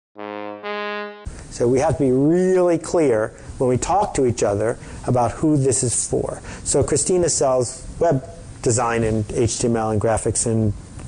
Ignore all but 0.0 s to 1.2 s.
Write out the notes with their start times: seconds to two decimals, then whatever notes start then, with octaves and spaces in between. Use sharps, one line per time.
0.18 G#2
0.64 G#3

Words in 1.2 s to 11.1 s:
So we have to be really clear when we talk to each other about who this is for. So Christina sells web design and HTML and graphics and